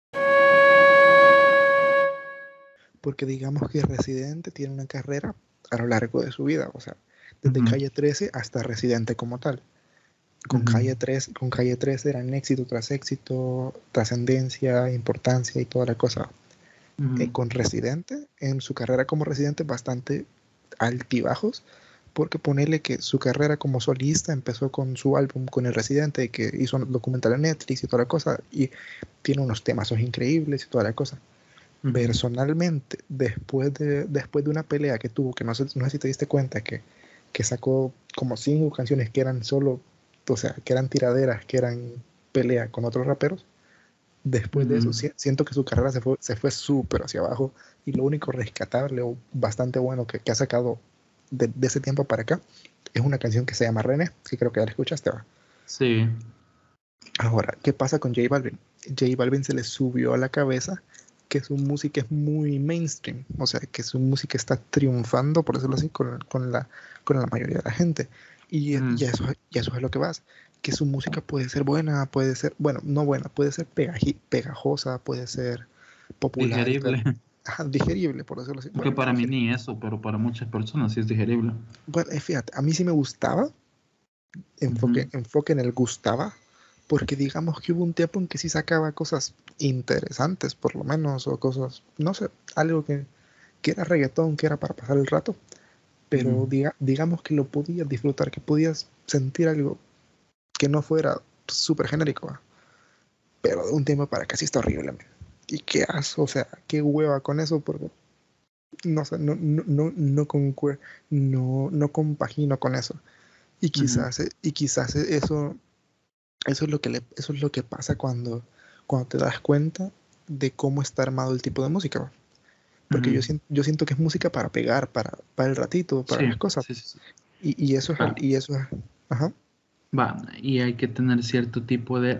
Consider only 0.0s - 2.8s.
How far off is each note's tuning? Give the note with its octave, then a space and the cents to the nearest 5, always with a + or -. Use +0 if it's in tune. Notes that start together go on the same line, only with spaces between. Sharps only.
C#5 +5